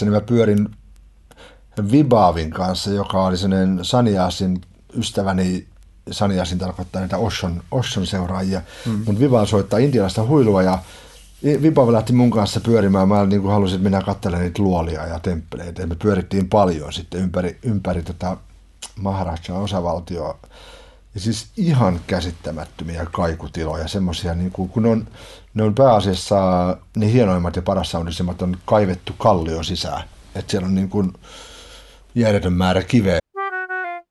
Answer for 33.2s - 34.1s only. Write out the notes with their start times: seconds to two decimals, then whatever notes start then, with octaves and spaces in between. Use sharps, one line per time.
33.35 G4
33.51 F#4
33.68 F#4
33.84 F4